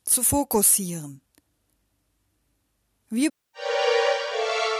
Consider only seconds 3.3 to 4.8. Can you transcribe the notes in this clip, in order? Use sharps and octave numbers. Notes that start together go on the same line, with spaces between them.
A#4 B4 C#5 D5 G5 A#5
A4 E5 F5 C#6 D6 E6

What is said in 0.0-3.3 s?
zu fokussieren? Wir